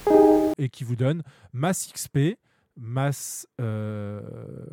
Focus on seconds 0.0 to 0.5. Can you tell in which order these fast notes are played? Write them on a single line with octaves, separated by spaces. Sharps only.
G#4 D#4 G4